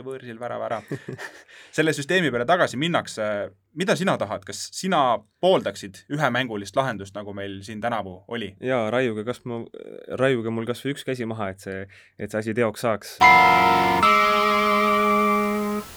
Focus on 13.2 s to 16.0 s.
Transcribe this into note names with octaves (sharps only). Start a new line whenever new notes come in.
F#2 F4 E5 F#5 B5 C7
G#3 D6 E6